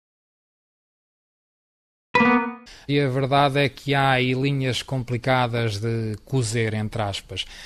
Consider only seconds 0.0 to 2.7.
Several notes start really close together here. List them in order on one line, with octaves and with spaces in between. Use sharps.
B4 A#3 B3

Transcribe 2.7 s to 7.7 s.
E a verdade é que há aí linhas complicadas de cozer, entre aspas.